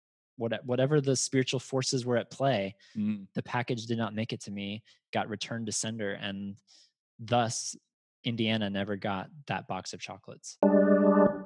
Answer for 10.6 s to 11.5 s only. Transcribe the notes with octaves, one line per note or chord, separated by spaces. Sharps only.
G3 G#3 D4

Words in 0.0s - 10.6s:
what, whatever the spiritual forces were at play, Mm. the package did not make it to me, got returned to sender, and thus Indiana never got that box of chocolates.